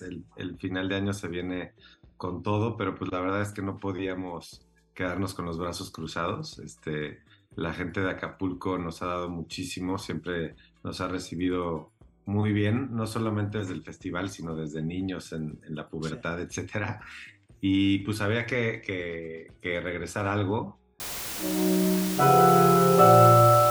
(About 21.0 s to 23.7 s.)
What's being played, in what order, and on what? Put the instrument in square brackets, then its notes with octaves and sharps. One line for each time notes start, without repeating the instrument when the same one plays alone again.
[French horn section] F#3 D#4
[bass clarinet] C#3 [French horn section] F3 G4 [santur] B4 E5 F#5
[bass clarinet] A#2 [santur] D5 E5 F#5